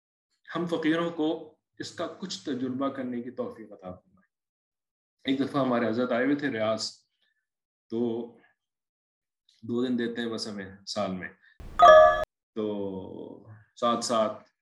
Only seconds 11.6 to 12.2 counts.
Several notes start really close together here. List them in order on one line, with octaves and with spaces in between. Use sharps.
D#6 F5 D6 D#5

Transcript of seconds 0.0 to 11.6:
ہم فقیروں کو اس کا کچھ تجربہ کرنے کی توفیق عطا فرمائی ایک دفعہ ہمارے حضرت آئے ہوئے تھے ریاض، تو دو دن دیتے ہیں بس ہمیں، سال میں۔